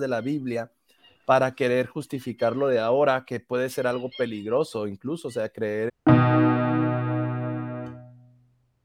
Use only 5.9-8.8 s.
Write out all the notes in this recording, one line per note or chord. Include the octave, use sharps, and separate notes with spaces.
B2 D#3